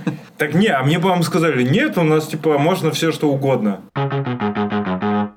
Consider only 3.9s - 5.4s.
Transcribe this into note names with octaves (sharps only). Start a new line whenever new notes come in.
C#3
C#3
B2
G#2
G#2
G#2
F#2
G#2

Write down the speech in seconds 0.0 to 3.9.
Так не, а мне бы вам сказали, нет, у нас типа можно все что угодно.